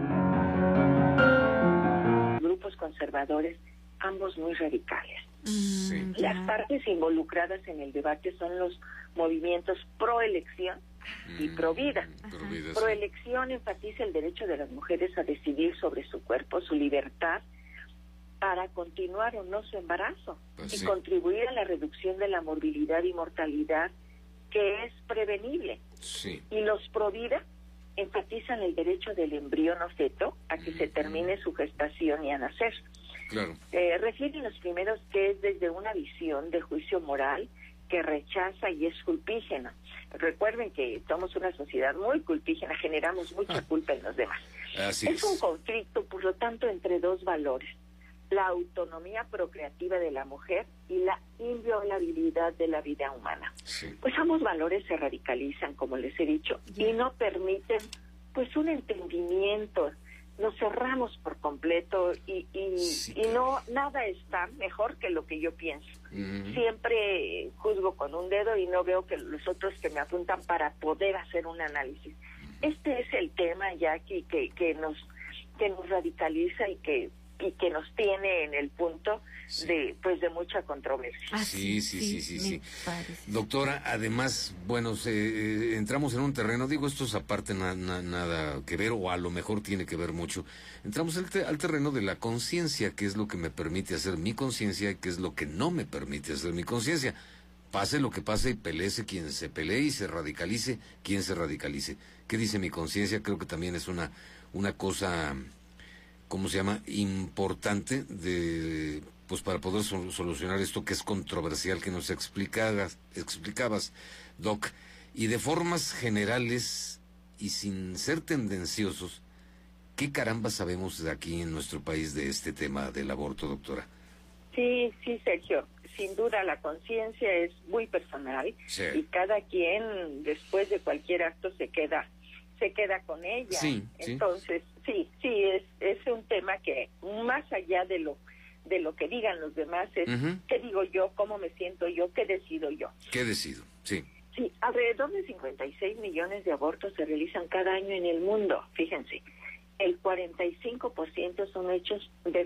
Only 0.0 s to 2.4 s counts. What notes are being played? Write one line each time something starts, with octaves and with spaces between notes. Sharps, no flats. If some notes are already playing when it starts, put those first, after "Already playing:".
Already playing: D2 C#3 E3
F#2
E2
F#3
C#3
E2
C4 F6 G6
A3
F3
G#2
A#2